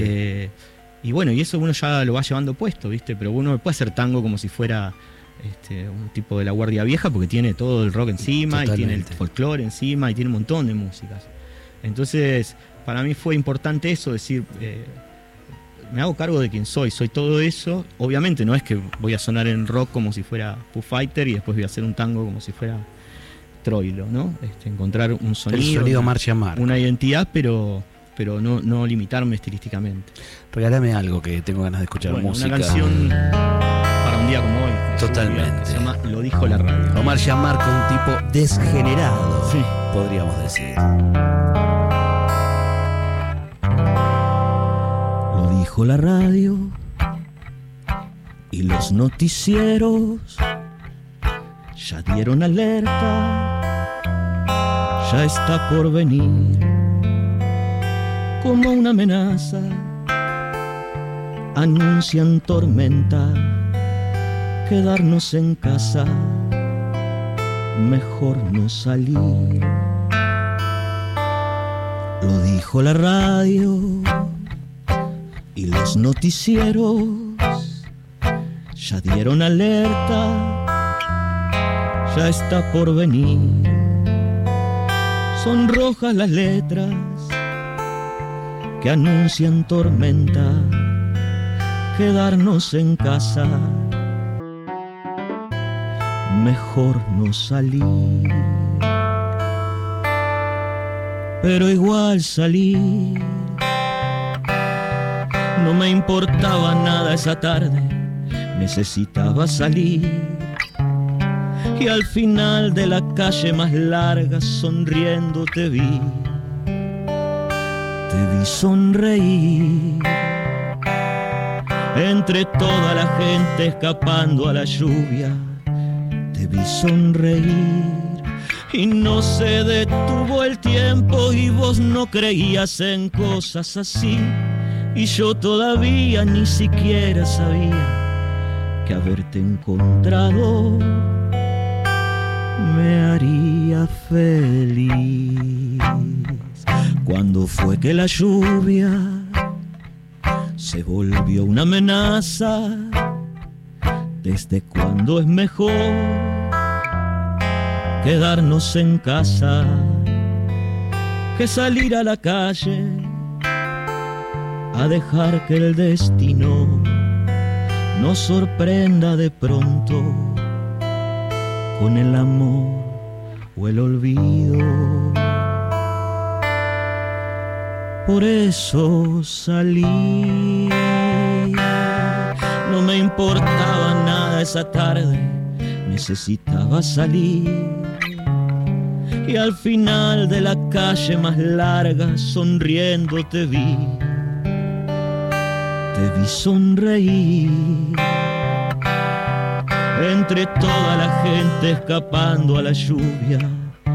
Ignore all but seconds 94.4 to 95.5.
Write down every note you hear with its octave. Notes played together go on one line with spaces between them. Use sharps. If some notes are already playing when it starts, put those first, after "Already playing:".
Already playing: E3
F#3
F#3
G3
A3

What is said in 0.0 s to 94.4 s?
Eh, y bueno, y eso uno ya lo va llevando puesto, ¿viste? Pero uno puede hacer tango como si fuera este, un tipo de la guardia vieja porque tiene todo el rock encima y tiene el folclore encima y tiene un montón de músicas. Entonces, para mí fue importante eso, decir, eh, me hago cargo de quién soy, soy todo eso. Obviamente no es que voy a sonar en rock como si fuera Foo Fighter y después voy a hacer un tango como si fuera Troilo, ¿no? Este, encontrar un sonido, el sonido una, Marcia Marco. una identidad, pero, pero no, no limitarme estilísticamente. Regálame algo que tengo ganas de escuchar Bueno, música. una canción para un día como hoy. Totalmente. Se llama Lo dijo la radio. Omar Marco, un tipo desgenerado, Sí. podríamos decir. Lo dijo la radio y los noticieros ya dieron alerta, ya está por venir como una amenaza, anuncian tormenta, quedarnos en casa, mejor no salir. Lo dijo la radio y los noticieros ya dieron alerta, ya está por venir. Son rojas las letras que anuncian tormenta, quedarnos en casa,